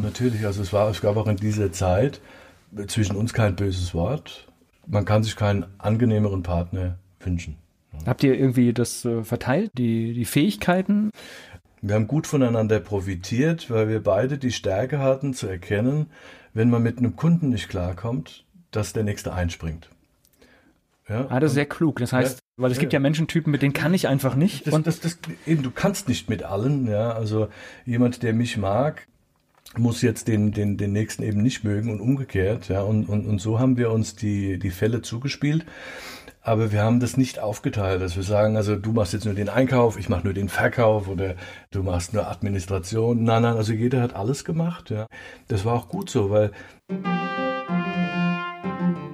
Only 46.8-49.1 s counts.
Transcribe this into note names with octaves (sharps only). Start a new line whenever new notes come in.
D3 G3
F3 A#3 G4
G3 C4
G3 C4
F3 A#3 F4
G3
F3
D3
F3
D3 G3 C4
F3
D3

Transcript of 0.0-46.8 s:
Ja, natürlich. Also es war, es gab auch in dieser Zeit zwischen uns kein böses Wort. Man kann sich keinen angenehmeren Partner wünschen. Habt ihr irgendwie das äh, verteilt, die, die Fähigkeiten? Wir haben gut voneinander profitiert, weil wir beide die Stärke hatten zu erkennen, wenn man mit einem Kunden nicht klarkommt, dass der nächste einspringt. Ja, ah, das ist sehr klug. Das heißt, ja, weil es ja, gibt ja Menschentypen, mit denen kann ich einfach nicht. Das, und das, das, eben, du kannst nicht mit allen. Ja, also jemand, der mich mag, muss jetzt den, den, den nächsten eben nicht mögen und umgekehrt. Ja, und, und, und so haben wir uns die, die Fälle zugespielt. Aber wir haben das nicht aufgeteilt, dass wir sagen, also du machst jetzt nur den Einkauf, ich mache nur den Verkauf oder du machst nur Administration. Nein, nein, also jeder hat alles gemacht. Ja. Das war auch gut so, weil